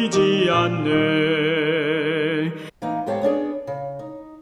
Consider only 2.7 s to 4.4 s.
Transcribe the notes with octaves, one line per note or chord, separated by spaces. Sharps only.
E3 A#3 B3 D#4
G#2 B3 G4 C#5 F5 A5
B3 C#4 D4 G#4
C#3
D#4